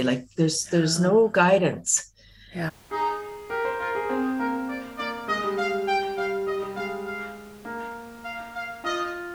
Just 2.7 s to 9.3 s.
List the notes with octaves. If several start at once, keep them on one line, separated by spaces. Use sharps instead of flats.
D#4 G#4
G4 A#4
C5
F4 A#4
G#4
C4 G#4
A#3 A#4
D5
A#3 D5
G#3 D#5
G3
G3 F5
G5
G3 F5
G3 D#5
G3
G#3 F5
F5
A#3
F5
F5
F4 D#5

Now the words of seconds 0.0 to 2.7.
Like there's there's no guidance. Yeah.